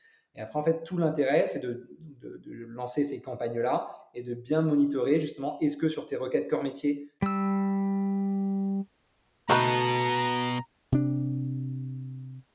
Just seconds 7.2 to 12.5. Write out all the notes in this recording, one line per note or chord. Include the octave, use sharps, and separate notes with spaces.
G3 E6
B2 A3 B3 D#4 F#4 B4 A5 A#5
C3 D4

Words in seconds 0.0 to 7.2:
Et après, en fait, tout l'intérêt, c'est de, de, de, lancer ces campagnes-là et de bien monitorer justement, est-ce que sur tes requêtes corps métier,